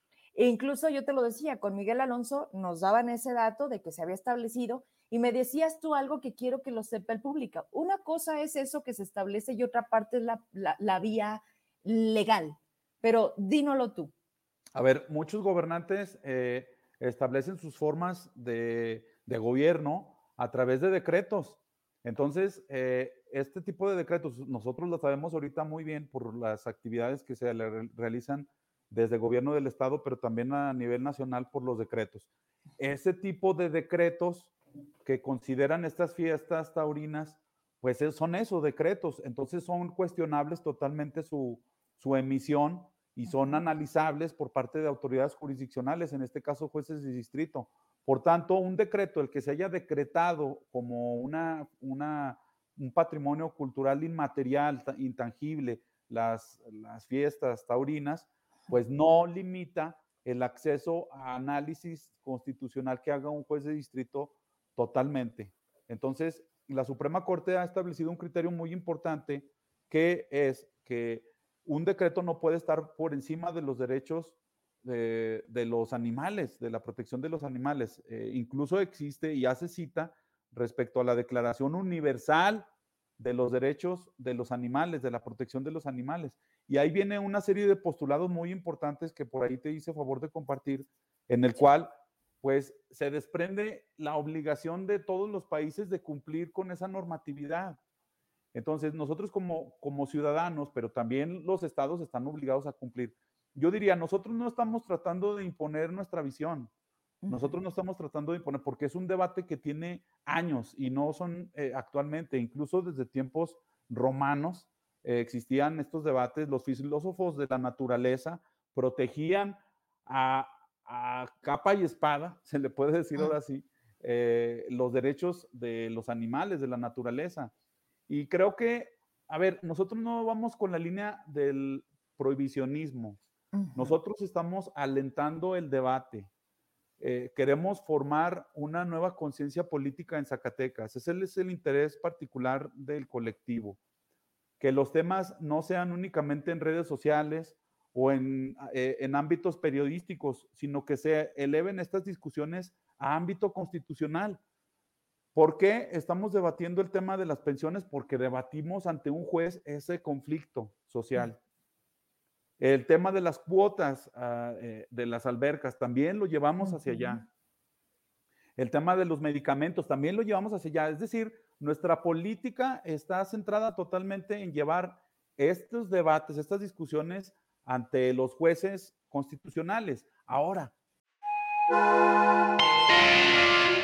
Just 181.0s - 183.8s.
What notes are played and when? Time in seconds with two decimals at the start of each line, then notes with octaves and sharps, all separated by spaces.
181.23 G#5
181.70 G#3 F4 B4
182.60 D#3 A5 C6
182.90 F#3 F4 D#5 F5
183.33 D5 F5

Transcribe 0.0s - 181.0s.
E incluso yo te lo decía, con Miguel Alonso nos daban ese dato de que se había establecido y me decías tú algo que quiero que lo sepa el público. Una cosa es eso que se establece y otra parte es la, vía legal, pero dínolo tú. A ver, muchos gobernantes eh, establecen sus formas de, de, gobierno a través de decretos. Entonces, eh, este tipo de decretos, nosotros lo sabemos ahorita muy bien por las actividades que se realizan desde el gobierno del estado, pero también a nivel nacional por los decretos. Ese tipo de decretos que consideran estas fiestas taurinas, pues son esos decretos, entonces son cuestionables totalmente su, su emisión y son analizables por parte de autoridades jurisdiccionales, en este caso jueces de distrito. Por tanto, un decreto, el que se haya decretado como una, una un patrimonio cultural inmaterial, intangible, las, las fiestas taurinas, pues no limita el acceso a análisis constitucional que haga un juez de distrito totalmente. Entonces, la Suprema Corte ha establecido un criterio muy importante que es que un decreto no puede estar por encima de los derechos de, los animales, de la protección de los animales. Eh, incluso existe y hace cita respecto a la Declaración Universal de los Derechos de los Animales, de la protección de los animales. Y ahí viene una serie de postulados muy importantes que por ahí te hice favor de compartir, en el cual pues se desprende la obligación de todos los países de cumplir con esa normatividad. Entonces, nosotros como, como ciudadanos, pero también los estados están obligados a cumplir. Yo diría, nosotros no estamos tratando de imponer nuestra visión, nosotros no estamos tratando de imponer, porque es un debate que tiene años y no son eh, actualmente, incluso desde tiempos romanos eh, existían estos debates, los filósofos de la naturaleza protegían a, capa y espada, se le puede decir ahora sí, eh, los derechos de los animales, de la naturaleza. Y creo que, a ver, nosotros no vamos con la línea del prohibicionismo, nosotros estamos alentando el debate eh, queremos formar una nueva conciencia política en Zacatecas. Ese es el interés particular del colectivo. Que los temas no sean únicamente en redes sociales o en, eh, en ámbitos periodísticos, sino que se eleven estas discusiones a ámbito constitucional. ¿Por qué estamos debatiendo el tema de las pensiones? Porque debatimos ante un juez ese conflicto social. El tema de las cuotas ah, eh, de las albercas también lo llevamos hacia allá. El tema de los medicamentos también lo llevamos hacia allá. Es decir, nuestra política está centrada totalmente en llevar estos debates, estas discusiones ante los jueces constitucionales. Ahora,